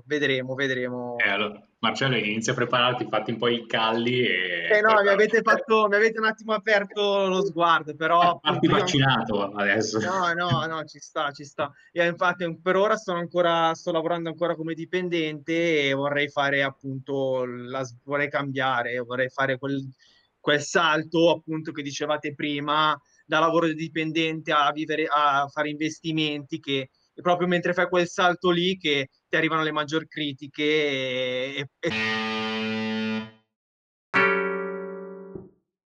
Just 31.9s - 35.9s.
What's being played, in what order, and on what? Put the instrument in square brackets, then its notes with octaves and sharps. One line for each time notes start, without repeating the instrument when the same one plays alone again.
[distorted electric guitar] A2
[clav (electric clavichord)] F#3 G3 C#4 G4 A4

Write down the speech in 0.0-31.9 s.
Vedremo, vedremo. Eh, allora, Marcello, inizia a prepararti, fatti un po' i calli e... Eh no, mi avete, fatto, mi avete un attimo aperto lo sguardo, però... Parti vaccinato adesso. No, no, no, ci sta, ci sta. Io infatti per ora sono ancora, sto lavorando ancora come dipendente e vorrei fare appunto, la, vorrei cambiare, vorrei fare quel, quel salto appunto che dicevate prima, da lavoro dipendente a vivere, a fare investimenti che è proprio mentre fai quel salto lì che ti arrivano le maggiori critiche e, e